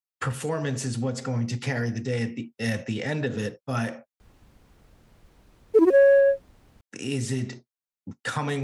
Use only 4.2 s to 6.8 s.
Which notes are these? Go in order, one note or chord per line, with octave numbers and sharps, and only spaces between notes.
A4
E4
F#4
C#5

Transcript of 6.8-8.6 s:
is it coming